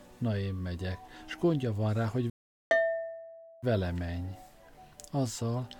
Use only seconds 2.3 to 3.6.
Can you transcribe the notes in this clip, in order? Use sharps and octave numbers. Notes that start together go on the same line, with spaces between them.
E5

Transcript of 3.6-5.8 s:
vele menj. Azzal,